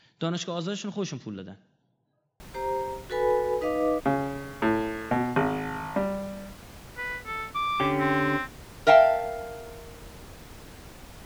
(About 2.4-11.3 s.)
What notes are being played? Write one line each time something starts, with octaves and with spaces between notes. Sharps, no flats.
G4 C5 A#5
F#4 A4 B4 G#5 B5
D#4 B4 D#5 F5 D6
C#3
A2
B2
G#1
G3
B4
A4
D6
D3 C#4 G4
C4
A#4 E5 F5 G5 A5